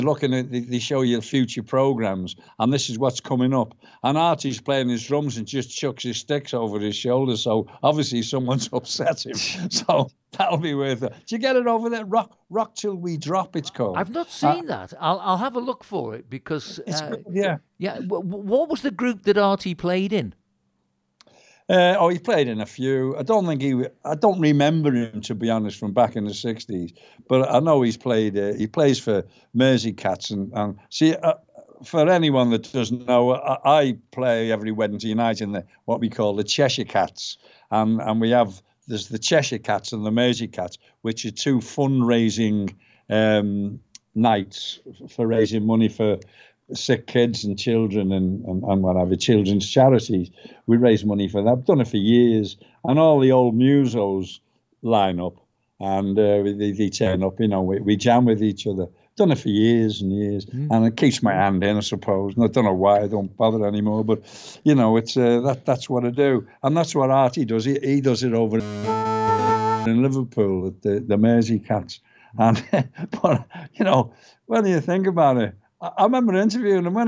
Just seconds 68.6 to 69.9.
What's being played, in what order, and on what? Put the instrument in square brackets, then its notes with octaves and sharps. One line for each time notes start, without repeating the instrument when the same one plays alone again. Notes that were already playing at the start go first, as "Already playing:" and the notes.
Already playing: [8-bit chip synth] G#2 G#3
[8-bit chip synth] A2 A3 [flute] A4
[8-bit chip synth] A2 A3
G#2 G#3
B3
A2 A3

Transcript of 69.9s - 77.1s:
in Liverpool at the, the Mersey Cats. And, but, you know, when you think about it, I, I remember interviewing him when